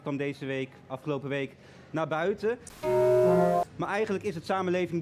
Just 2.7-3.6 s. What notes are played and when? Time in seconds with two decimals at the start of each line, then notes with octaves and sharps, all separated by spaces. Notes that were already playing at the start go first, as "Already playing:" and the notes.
2.83 B2 G#3 D#4
3.24 F3